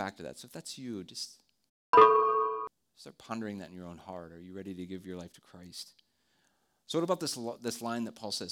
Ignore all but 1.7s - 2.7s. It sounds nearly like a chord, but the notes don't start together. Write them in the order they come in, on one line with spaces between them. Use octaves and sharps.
B5 A4 C#6